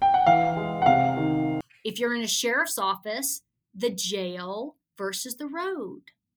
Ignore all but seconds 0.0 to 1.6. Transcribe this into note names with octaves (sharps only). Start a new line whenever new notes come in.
G5
F#5
E3 F5
G#3
F#5
C3 F5
D#3